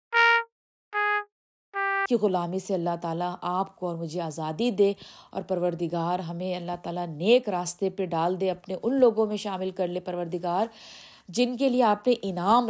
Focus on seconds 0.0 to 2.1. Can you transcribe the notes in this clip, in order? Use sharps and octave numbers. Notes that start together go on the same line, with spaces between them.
A#4
G#4
G4